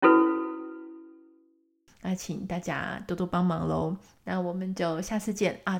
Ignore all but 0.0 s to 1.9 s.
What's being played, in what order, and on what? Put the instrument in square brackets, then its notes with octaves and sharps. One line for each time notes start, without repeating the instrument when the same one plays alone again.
[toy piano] C#4 E4 F#4 A4 B4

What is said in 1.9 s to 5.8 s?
那请大家多多帮忙喽。那我们就下次见啊！